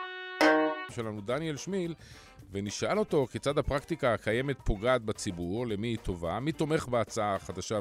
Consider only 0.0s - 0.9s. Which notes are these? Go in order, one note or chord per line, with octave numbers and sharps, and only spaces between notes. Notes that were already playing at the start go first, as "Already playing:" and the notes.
Already playing: F#4
D#3